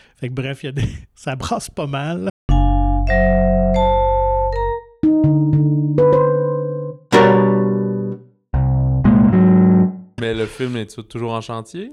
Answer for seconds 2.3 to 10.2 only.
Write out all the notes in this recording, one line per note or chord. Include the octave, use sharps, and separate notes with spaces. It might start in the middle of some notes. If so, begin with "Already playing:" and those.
F#1 D4 F5 G#5
F#3 C5 E5
C5 A5
A#4 A#5
D#4
D3
D3
B4
C5
B2 G3 D4 A#4 C#5
C2
C2 A#2 G#3 A#3
G#2 F#3